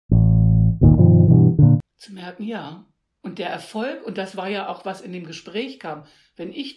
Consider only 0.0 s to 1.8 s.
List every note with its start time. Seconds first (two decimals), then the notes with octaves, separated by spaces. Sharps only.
0.11 A1
0.81 G1 D2 A#2 D#3
0.97 G2 B2 D#3 F3
1.28 G2 B2 E3
1.59 A#2 D3